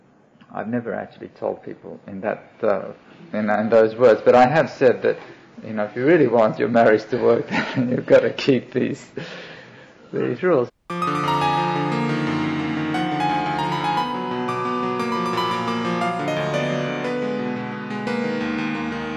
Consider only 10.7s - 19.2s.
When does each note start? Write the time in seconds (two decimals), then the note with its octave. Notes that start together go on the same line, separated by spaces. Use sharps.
10.90 F3 D6
11.02 D#6
11.07 D3
11.15 D6
11.23 F2 A#5
11.41 F2 G#5
11.57 F3
11.76 D3
11.92 A#3
12.09 D#3
12.27 F#2
12.44 F#2
12.60 A#3
12.77 D#3
12.94 F3 F#5
13.11 D3
13.20 G#5
13.29 D2
13.46 D2
13.59 F3 A#5
13.72 B5
13.80 D3 G#5
13.97 B3 B5
14.14 F#3
14.31 B2
14.48 B2 D6
14.65 B3
14.83 F#3
14.99 A#3 D6
15.12 F3 B5
15.26 D6
15.33 A#2 B5
15.51 A#2 D6
15.67 A#3 D6
15.85 F3
16.01 F#3 F5
16.19 D3
16.28 D#5
16.36 D2
16.53 B3 D5
16.70 F#3
16.88 D3
17.04 B3 B4
17.22 G#3
17.39 B2
17.56 B2
17.72 B3
17.90 G#3
18.07 A#3 B4
18.24 D#3
18.41 D#2
18.58 D#2
18.75 A#3
18.92 D#3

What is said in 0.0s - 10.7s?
I've never actually told people in that uh, in, in, those words, but I have said that you know if you really want your marriage to work, you've got to keep these these rules.